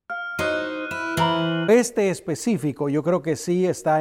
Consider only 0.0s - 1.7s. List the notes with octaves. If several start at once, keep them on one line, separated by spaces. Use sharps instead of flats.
F5 F6
D#4 F#4 C5 C#5 D#5 F#6 D#7
E4 E7
E3 C5 E5 A#5 B5 F#7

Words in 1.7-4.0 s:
este específico yo creo que sí está